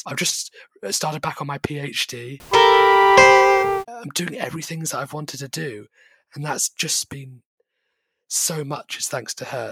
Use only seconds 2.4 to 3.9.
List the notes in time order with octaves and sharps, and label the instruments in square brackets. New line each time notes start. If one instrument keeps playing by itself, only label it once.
[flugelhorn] G4 [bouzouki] A4 A#4 [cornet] B5
[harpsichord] C5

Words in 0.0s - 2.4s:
I've just started back on my PhD.